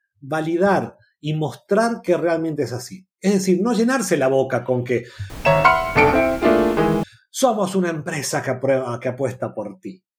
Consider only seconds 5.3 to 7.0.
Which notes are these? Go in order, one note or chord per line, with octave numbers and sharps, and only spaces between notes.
G#1 C#5 E5 A#5 E7
E5 F#5 B5 C6 F6 C#7
F1 B1 D4 A4 C#7 D7
C4 E4
A3 A#3 D4 E4 F4 G#4
D#3 E3 G#3